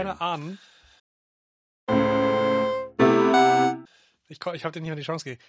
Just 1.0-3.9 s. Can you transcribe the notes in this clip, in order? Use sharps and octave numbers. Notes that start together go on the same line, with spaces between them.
C#2 A2 C5
C3 A3 B3 E4
F#5